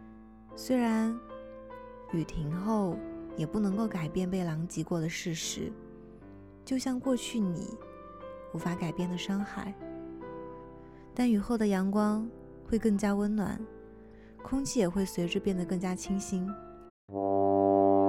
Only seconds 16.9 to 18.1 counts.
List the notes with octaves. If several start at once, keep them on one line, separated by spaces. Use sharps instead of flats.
G2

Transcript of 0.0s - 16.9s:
虽然雨停后也不能够改变被狼藉过的事实，就像过去你无法改变的伤害。但雨后的阳光会更加温暖，空气也会随之变得更加清新。